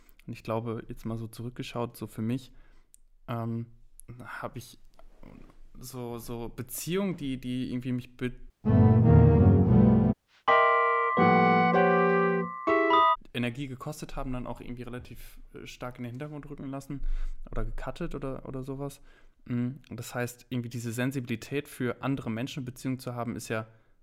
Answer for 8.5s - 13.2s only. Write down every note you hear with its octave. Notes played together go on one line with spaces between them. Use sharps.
G1 G2 A#2 A3 B3
A#1 E2 A#2 D3 D#3 A#3
G2 C#3 F#3
B1 G2 F3 G3 A3 B3
A#4 D#5 E5 G5 C6 D6 B6
A2 F3 G3 A#3 B4 F#5
G4 C5 C#5 F#5
E4 G4 G#4 E5 C#6
B5 D#6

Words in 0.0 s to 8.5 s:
Und ich glaube, jetzt mal so zurückgeschaut, so für mich, ähm, habe ich so, so Beziehungen, die, die irgendwie mich be